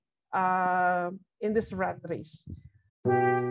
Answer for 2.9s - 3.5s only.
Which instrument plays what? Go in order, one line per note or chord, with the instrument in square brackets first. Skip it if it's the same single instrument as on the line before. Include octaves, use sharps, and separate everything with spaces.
[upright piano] B2 [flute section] G4